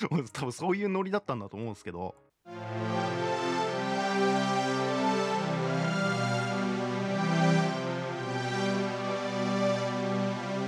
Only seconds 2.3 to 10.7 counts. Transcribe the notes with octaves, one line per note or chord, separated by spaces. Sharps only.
A2 F3 F4 F5
G4 G5
C3 F3 A4 A5
C3 G3 G4 G5
C3 G3 G4 G5
C3 G3 A4 A5
C3 E3 G3 E5 E6
F5 F6
B2 G3
B2 G3
C3 E3 G3 G4 G5
C3 F3 G4 G5
B2 G3 G4 G5
B2 G3 E5
D5
B2 G3 D5
B2 G3
C3 G3 F4 F5